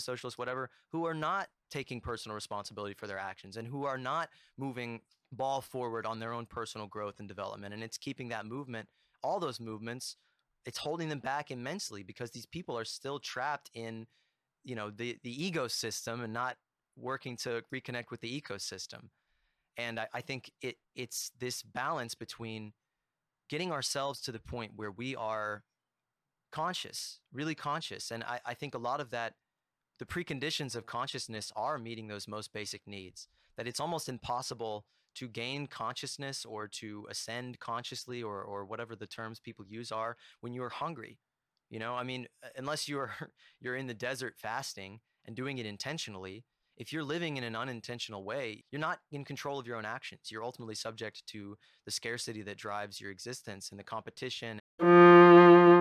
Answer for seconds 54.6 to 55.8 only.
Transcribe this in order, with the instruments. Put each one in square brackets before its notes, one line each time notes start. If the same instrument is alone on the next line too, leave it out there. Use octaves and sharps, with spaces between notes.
[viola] F3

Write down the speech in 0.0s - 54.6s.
a socialist, whatever, who are not taking personal responsibility for their actions and who are not moving ball forward on their own personal growth and development. And it's keeping that movement, all those movements, it's holding them back immensely because these people are still trapped in, you know, the the ecosystem and not working to reconnect with the ecosystem. And I, I think it it's this balance between getting ourselves to the point where we are conscious, really conscious. And I, I think a lot of that, the preconditions of consciousness are meeting those most basic needs. That it's almost impossible to gain consciousness or to ascend consciously or, or whatever the terms people use are when you're hungry. You know, I mean, uh, unless you're you're in the desert fasting and doing it intentionally, if you're living in an unintentional way, you're not in control of your own actions. You're ultimately subject to the scarcity that drives your existence and the competition